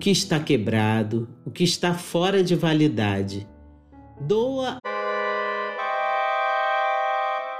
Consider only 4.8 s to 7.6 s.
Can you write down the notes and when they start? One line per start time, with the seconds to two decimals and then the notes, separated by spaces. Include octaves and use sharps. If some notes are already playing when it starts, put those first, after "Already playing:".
4.85 G#3 B4 C5 D5 B5
5.78 C5 D#5 E5 G5 C#6 D6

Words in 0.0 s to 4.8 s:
que está quebrado, o que está fora de validade. Doa